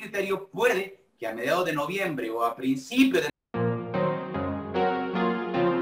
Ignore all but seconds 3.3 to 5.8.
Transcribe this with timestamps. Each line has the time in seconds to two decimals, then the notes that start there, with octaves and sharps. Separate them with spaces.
3.54 A#2 F3 A#3
3.94 D#3 F#3 C4 D#4
4.34 F#2 C#3 G#3
4.74 F#3 C4 F#4 A#4
5.13 F#3 A#3 F4 G#4
5.54 C#3 F3 C4 F4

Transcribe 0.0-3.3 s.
criterio, puede que a mediados de noviembre o a principios de